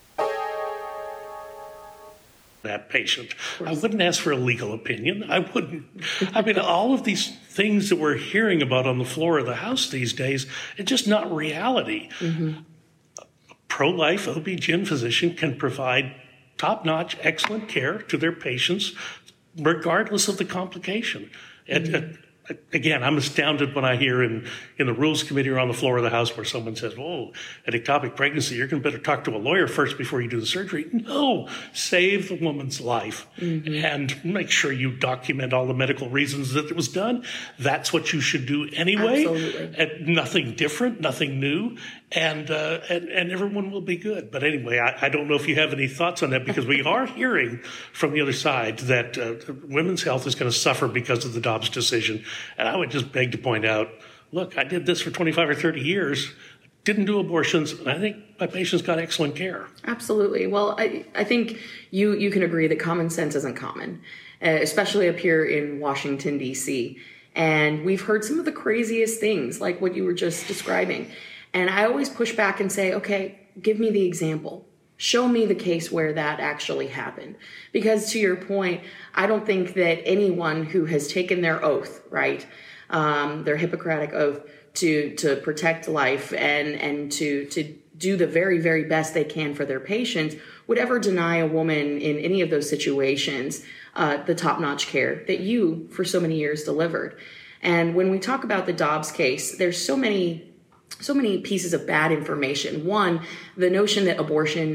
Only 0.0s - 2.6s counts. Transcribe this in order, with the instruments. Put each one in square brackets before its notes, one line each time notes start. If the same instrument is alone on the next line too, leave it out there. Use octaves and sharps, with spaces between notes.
[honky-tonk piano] G#4 A4 C#5 D#5 G5